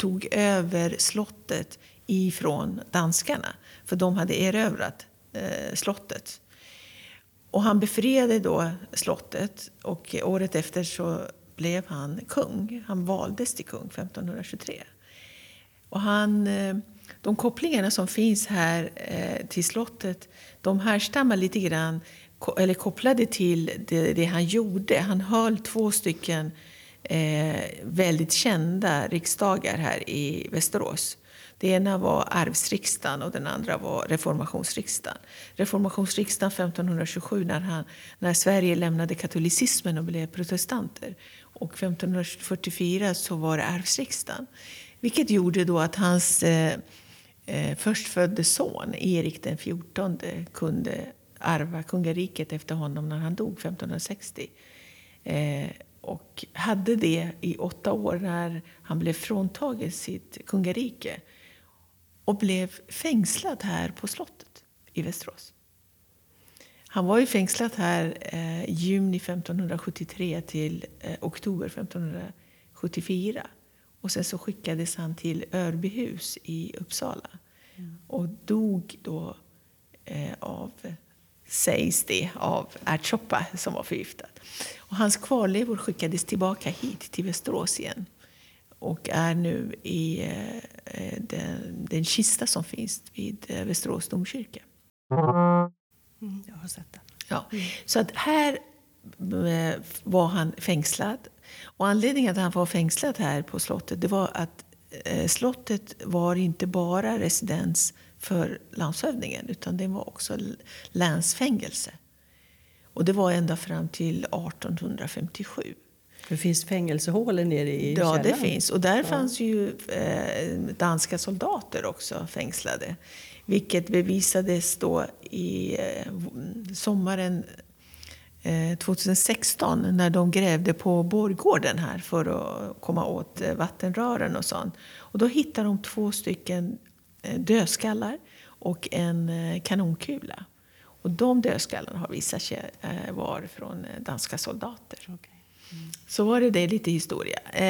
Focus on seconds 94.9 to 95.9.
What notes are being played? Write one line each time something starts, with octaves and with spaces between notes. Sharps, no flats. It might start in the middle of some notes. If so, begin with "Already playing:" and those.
C3
E3
D#3
B2
F3